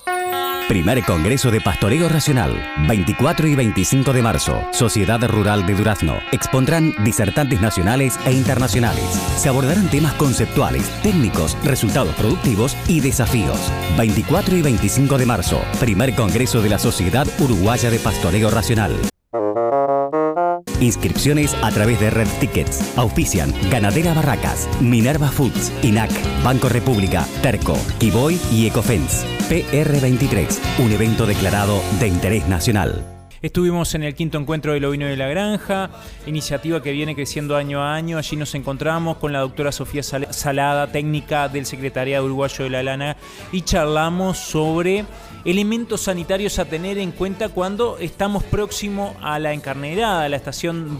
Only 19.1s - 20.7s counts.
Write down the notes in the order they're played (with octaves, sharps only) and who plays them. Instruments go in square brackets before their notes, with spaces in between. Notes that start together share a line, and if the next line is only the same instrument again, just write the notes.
[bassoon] A#2
G#2
A#2
C#3
C#3
D#3
F3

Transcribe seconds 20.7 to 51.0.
Inscripciones a través de Red Tickets. Auspician Ganadera Barracas, Minerva Foods, INAC, Banco República, Terco, Kiboy y Ecofence. PR23, un evento declarado de interés nacional. Estuvimos en el quinto encuentro del ovino de la granja, iniciativa que viene creciendo año a año. Allí nos encontramos con la doctora Sofía Salada, técnica del Secretariado Uruguayo de la Lana, y charlamos sobre elementos sanitarios a tener en cuenta cuando estamos próximo a la encarnerada, a la estación